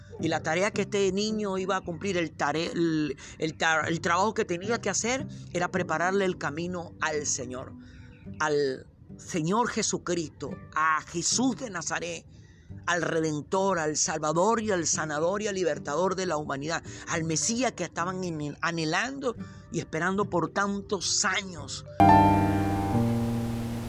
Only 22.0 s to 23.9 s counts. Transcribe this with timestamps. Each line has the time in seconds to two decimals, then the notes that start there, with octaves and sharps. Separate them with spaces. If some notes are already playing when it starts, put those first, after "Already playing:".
Already playing: G2 D#3 F5 G5
22.09 A5
22.93 A#2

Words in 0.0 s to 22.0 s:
Y la tarea que este niño iba a cumplir, el, el, trabajo que tenía que hacer era prepararle el camino al Señor, al Señor Jesucristo, a Jesús de Nazaret, al Redentor, al Salvador y al Sanador y al Libertador de la humanidad, al Mesías que estaban anhelando y esperando por tantos años